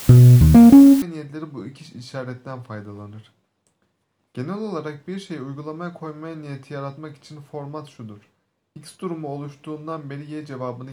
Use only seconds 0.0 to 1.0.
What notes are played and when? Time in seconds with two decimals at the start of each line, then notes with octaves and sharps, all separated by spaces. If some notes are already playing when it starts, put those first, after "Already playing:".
0.09 B2
0.41 D#2
0.54 A#3
0.72 C#4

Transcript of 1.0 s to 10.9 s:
niyetleri bu iki işaretten faydalanır. Genel olarak bir şeyi uygulamaya koymaya niyeti yaratmak için format şudur. X durumu oluştuğundan beri Y cevabını